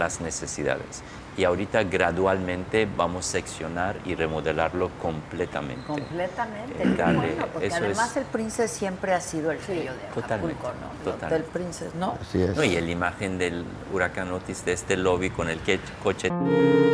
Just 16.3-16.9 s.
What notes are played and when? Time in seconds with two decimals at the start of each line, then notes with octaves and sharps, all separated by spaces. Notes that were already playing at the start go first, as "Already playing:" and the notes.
Already playing: F3
16.40 C#3
16.47 D3 A#4
16.60 C#3
16.71 D3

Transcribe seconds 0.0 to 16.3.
las necesidades. Y ahorita gradualmente vamos a seccionar y remodelarlo completamente. Completamente. Eh, darle- bueno, porque eso además es- el Princess siempre ha sido el sello de Totalmente, Acapulco, ¿no? El totalmente. Hotel Princess, ¿no? Así es. No, y la imagen del huracán Otis de este lobby con el que- coche